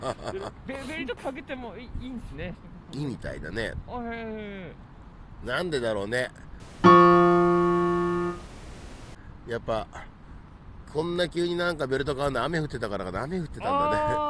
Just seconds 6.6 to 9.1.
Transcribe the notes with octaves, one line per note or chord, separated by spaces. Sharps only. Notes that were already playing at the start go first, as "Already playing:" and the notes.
F3 C#6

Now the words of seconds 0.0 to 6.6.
ベベルトかけてもいいいいんですね。いいみたいだね。なんでだろうね。